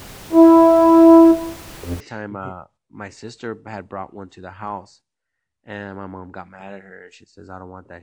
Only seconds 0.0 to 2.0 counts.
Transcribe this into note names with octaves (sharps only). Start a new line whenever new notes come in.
E4
F2